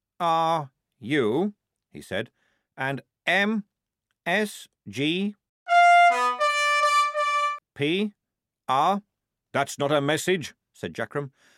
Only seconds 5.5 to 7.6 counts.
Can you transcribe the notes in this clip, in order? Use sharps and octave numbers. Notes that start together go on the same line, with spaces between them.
F5
B3
D5
D5
D5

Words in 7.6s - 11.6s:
P R. That's not a message, said Jackram.